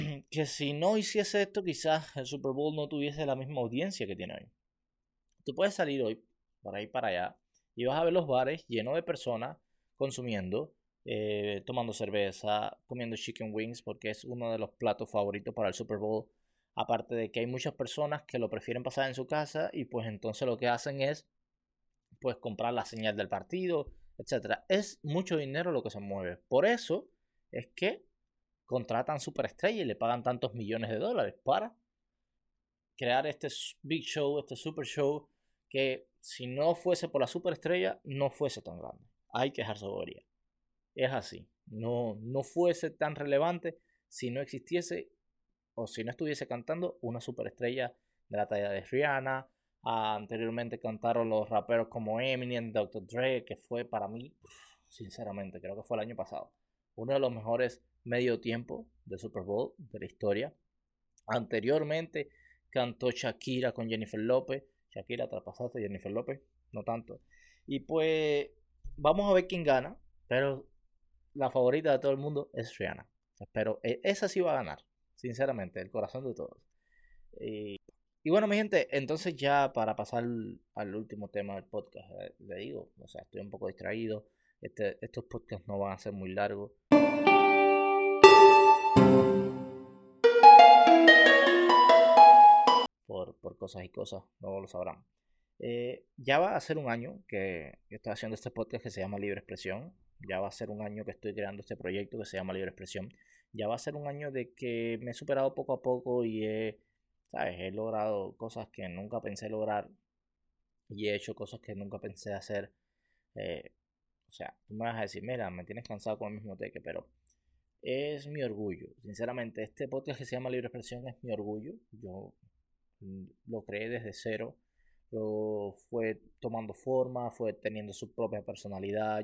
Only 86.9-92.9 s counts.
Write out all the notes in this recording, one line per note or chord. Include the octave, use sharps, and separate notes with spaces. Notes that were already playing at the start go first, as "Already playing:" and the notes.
D4
G4
G4 A5
C3 G3
A#4
G#5
F5
E4
D#5
C#5
F4
B5
E5
G#5
B5